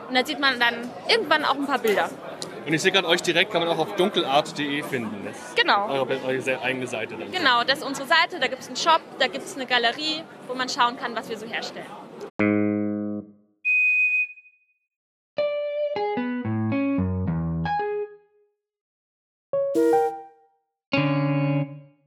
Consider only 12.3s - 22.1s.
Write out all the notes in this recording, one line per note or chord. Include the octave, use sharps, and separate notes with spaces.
G#2
D#7
D5
G#4
B3
A2
C#4
F#2
E2
G#5
G#4
C#5
E4 A#4
G5
D3 C#4